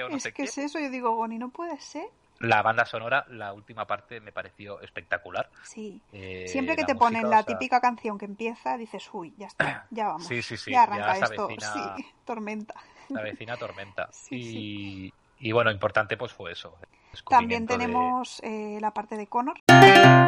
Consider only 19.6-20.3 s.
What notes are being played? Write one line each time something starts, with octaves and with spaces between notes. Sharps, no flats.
C3 F4
G4
G3
F4
C3